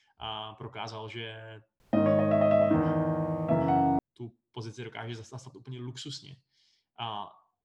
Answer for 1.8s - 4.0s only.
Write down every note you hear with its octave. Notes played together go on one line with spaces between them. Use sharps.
G#2 D#3 D#5
C#5
D#5
E5
D#5
E5
D#5
E2 D#3
F#2 C#3 E3 E5
F#5